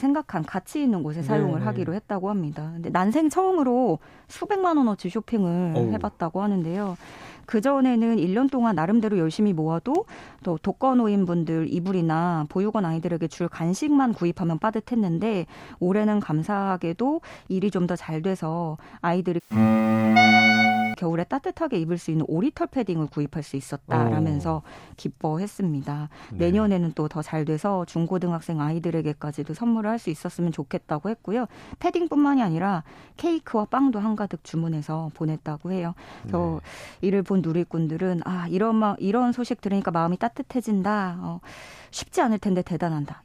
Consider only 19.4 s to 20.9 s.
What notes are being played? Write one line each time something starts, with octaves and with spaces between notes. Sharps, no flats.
A2
F#5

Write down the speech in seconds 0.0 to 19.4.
생각한 가치 있는 곳에 사용을 네네. 하기로 했다고 합니다. 근데 난생 처음으로 수백만 원어치 쇼핑을 어우. 해봤다고 하는데요. 그전에는 1년 동안 나름대로 열심히 모아도 또 독거노인분들 이불이나 보육원 아이들에게 줄 간식만 구입하면 빠듯했는데 올해는 감사하게도 일이 좀더잘 돼서 아이들이